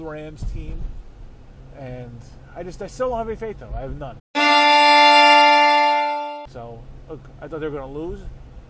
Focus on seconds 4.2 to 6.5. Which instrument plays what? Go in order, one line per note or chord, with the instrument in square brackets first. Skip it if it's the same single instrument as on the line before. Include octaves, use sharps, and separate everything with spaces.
[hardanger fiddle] D4 F5